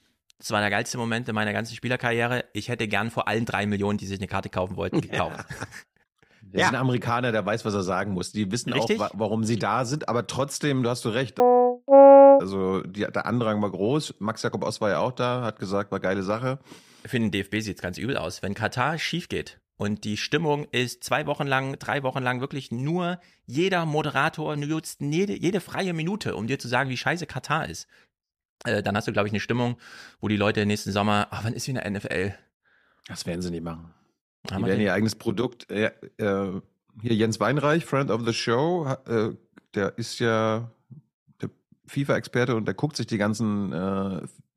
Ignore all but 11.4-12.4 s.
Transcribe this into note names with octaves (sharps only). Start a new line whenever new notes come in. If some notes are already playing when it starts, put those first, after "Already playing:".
Already playing: B3
C#4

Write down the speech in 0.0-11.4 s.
das war der geilste Moment in meiner ganzen Spielerkarriere. Ich hätte gern vor allen drei Millionen, die sich eine Karte kaufen wollten, gekauft. Der ja. ist ein Amerikaner, der weiß, was er sagen muss. Die wissen Richtig? auch, warum sie da sind, aber trotzdem, du hast du recht.